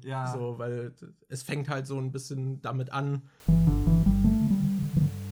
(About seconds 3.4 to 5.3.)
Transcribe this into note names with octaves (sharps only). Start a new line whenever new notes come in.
G1 E3
G1 D3
G1 E3
G1 G3
D3 A3
D3
G3
D3
D3
E3
G2 D3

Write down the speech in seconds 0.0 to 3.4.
Ja. So, weil es fängt halt so ein bisschen damit an.